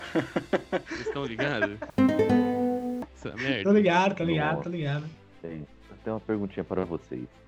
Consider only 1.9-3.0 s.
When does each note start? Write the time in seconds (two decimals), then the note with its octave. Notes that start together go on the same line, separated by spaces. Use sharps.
1.98 C4
2.09 D#4
2.19 A4
2.29 B3